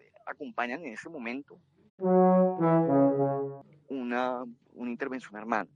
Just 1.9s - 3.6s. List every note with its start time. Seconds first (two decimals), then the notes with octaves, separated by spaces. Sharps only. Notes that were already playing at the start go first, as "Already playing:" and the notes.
2.02 F#3
2.59 E3
2.88 C#3
3.17 C#3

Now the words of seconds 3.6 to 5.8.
una, una intervención armada.